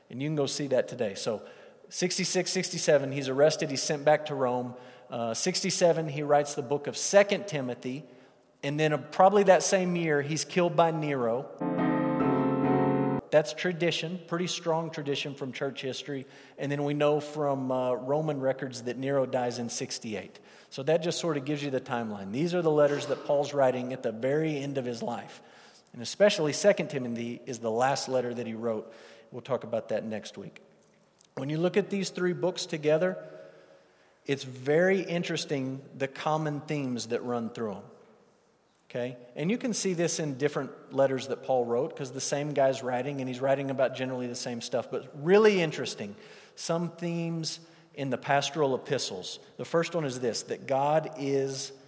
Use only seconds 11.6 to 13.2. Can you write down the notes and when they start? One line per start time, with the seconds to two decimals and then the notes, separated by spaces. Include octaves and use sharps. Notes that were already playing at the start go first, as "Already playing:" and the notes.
Already playing: D3 F3 A3 C4 D#4
11.78 D3 F3 A3 C4 D#4
12.20 C#3 F#3 A3 C4 E6
12.63 C#3 F#3 A3 C4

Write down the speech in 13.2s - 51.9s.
That's tradition, pretty strong tradition from church history. And then we know from uh, Roman records that Nero dies in 68. So that just sort of gives you the timeline. These are the letters that Paul's writing at the very end of his life. And especially 2 Timothy is the last letter that he wrote. We'll talk about that next week. When you look at these three books together, it's very interesting the common themes that run through them. Okay? And you can see this in different letters that Paul wrote because the same guy's writing and he's writing about generally the same stuff. But really interesting, some themes in the pastoral epistles. The first one is this that God is